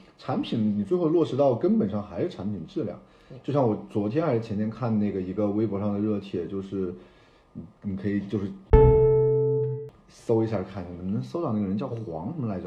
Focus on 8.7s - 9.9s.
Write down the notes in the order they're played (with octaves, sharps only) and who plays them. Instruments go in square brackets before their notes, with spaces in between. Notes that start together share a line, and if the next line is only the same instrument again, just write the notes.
[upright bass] C3 [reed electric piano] A4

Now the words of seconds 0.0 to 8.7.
产品，你最后落实到根本上还是产品质量。就像我昨天还是前天看那个一个微博上的热帖，就是你你可以就是